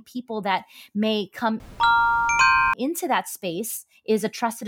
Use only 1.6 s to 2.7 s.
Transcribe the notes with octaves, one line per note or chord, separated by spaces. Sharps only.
A#5 D6 F6
D7
C6 G6 D#7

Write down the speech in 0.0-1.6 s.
people that may come